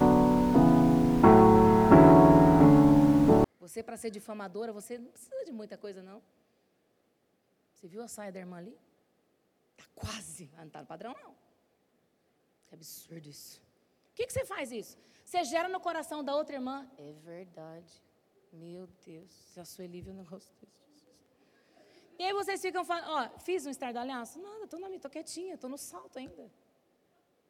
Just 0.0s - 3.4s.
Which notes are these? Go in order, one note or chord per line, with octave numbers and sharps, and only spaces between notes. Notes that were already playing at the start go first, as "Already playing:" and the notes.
Already playing: D3 F#3 B3 D4
C#3 E3 B3
A2 F#3 A3
E2 D3 F#3 C#4 E4
D3 A3 C#4
A2 F#3 A3 D4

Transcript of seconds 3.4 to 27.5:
Você, para ser difamadora, você não precisa de muita coisa, não. Você viu a saia da irmã ali? Está quase. Não está no padrão, não. Que absurdo isso. O que, que você faz isso? Você gera no coração da outra irmã. É verdade. Meu Deus, se a Sueli viu o negócio desse. E aí vocês ficam falando, ó, fiz um estardalhaço? Nada, estou na minha, estou quietinha, estou no salto ainda.